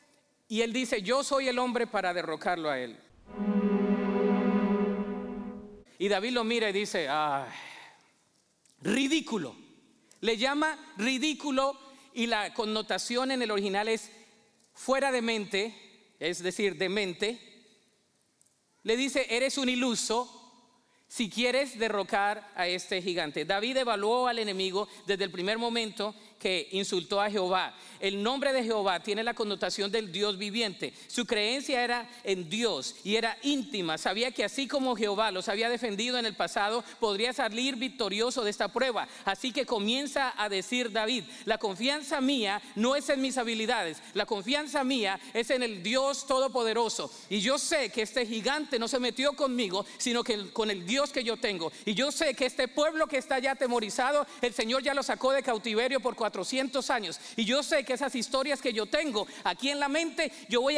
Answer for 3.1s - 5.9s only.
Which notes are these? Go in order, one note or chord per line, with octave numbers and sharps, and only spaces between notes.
G3 G#3 B3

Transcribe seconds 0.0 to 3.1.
y él dice, yo soy el hombre para derrocarlo a él.